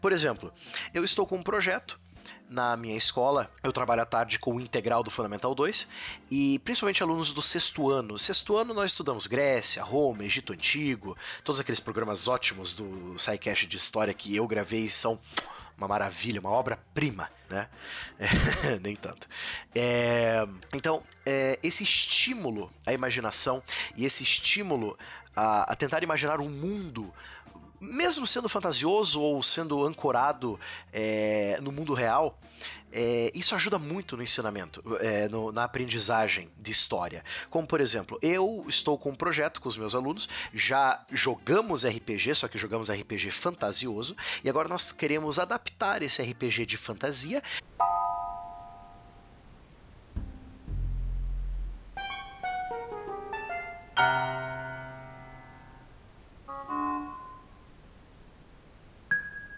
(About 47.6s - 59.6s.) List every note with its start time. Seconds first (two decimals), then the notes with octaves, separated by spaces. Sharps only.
47.80 F5 G5 A5 B5 D#6
50.16 C4
50.68 F1
51.97 G5
52.10 C#6
52.43 F#5
52.71 A#4
52.92 G#4
53.08 G4
53.33 A5
53.50 F5
53.97 C3 F#5 A#5 F6 F#6 G7
56.48 C#4 D#6
56.68 G#3 D4 F#4
59.11 G#6